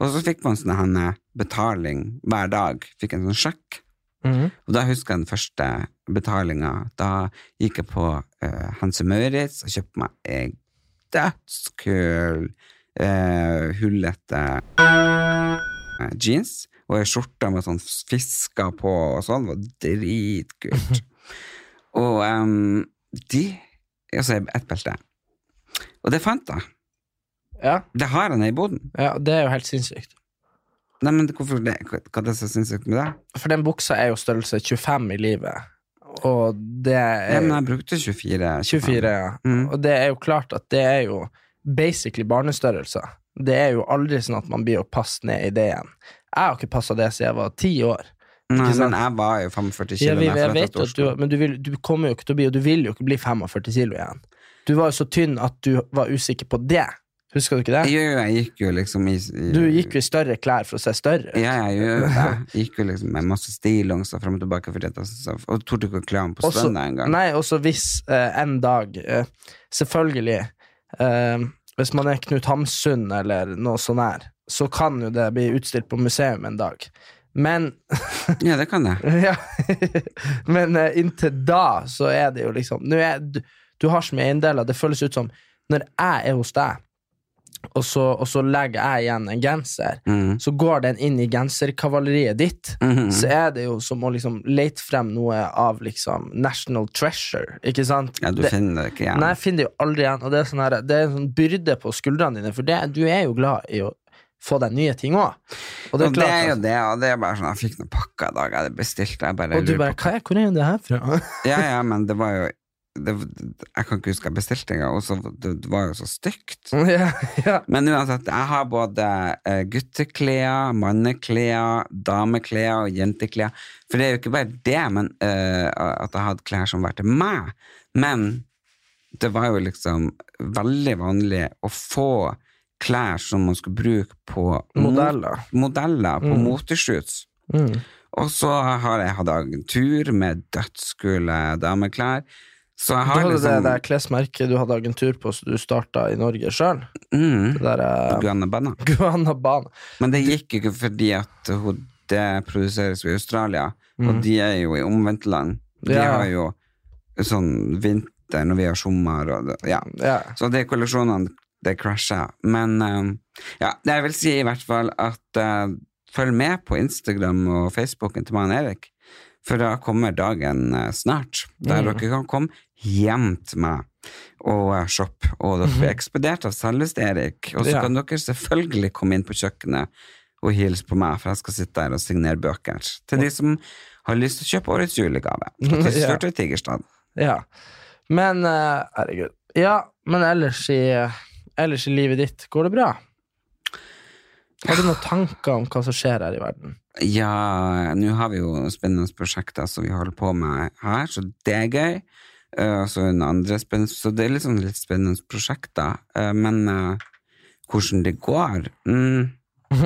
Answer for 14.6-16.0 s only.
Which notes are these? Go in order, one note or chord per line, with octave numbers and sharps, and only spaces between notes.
E3 E4 F#6
F#6
F#6
F#6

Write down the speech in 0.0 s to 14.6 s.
Og så fikk man sånn betaling hver dag, fikk en sånn sjekk, Mhm. og da husker jeg den første betalinga. Da gikk jeg på uh, Hanse Møritz og kjøpte meg en dødskul, uh, hullete